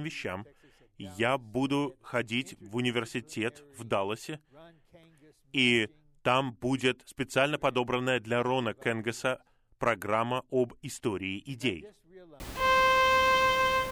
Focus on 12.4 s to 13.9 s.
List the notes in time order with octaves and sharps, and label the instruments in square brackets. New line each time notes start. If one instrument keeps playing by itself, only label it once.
[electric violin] C5